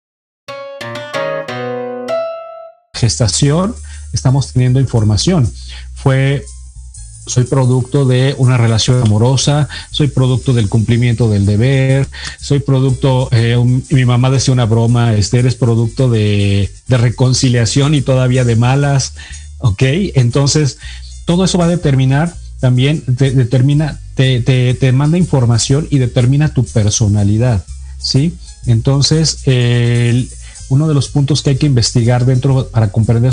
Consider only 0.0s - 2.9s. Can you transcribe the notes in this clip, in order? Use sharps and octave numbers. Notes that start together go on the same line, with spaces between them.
C#4
A#2
D4
D#3 G#3 C#4 D#4
B2 B3 B4 C5
E5 F5